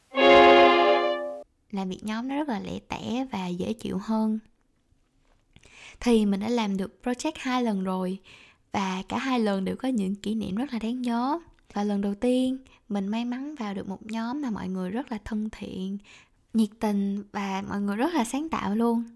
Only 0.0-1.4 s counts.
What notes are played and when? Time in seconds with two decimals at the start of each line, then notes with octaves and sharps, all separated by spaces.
0.15 C4 F4 G#4 C#5
0.69 D5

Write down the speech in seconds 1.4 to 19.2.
làm việc nhóm nó rất là lẻ tẻ và dễ chịu hơn thì mình đã làm được project hai lần rồi, và cả hai lần đều có những kỷ niệm rất là đáng nhớ. Và lần đầu tiên, mình may mắn vào được một nhóm mà mọi người rất là thân thiện, nhiệt tình và mọi người rất là sáng tạo luôn.